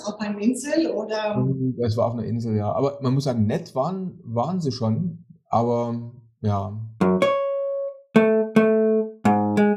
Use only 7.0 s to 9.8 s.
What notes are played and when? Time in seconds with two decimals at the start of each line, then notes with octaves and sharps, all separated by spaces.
7.01 F#2
7.22 C#5
8.16 A3
8.56 A3
9.25 G#2
9.57 G#3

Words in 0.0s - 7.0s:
Auf einer Insel oder? Das war auf einer Insel, ja. Aber man muss sagen, nett waren, waren sie schon. Aber ja,